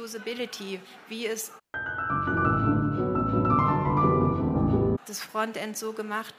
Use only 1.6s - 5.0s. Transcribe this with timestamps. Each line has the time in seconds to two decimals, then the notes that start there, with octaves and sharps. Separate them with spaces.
1.74 G6
1.86 F#6
1.98 E6
2.10 F#1 D6
2.27 F#2 E3 F#6
2.37 D6
2.45 A1 E6
2.63 G2 D3 A3
2.80 G2
2.98 F#3 B3
3.15 A1 E6
3.33 G2 F#3 B3
3.45 E6
3.50 G1 D6
3.59 C6
3.67 G2 F#3 A5
3.85 G1 B5
3.97 D6
4.03 F#2 E3 G3 B3
4.21 F#1 D6
4.38 E2 D3 A3 C4
4.55 A1
4.73 A2 G3 B3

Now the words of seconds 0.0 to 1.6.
Usability. Wie ist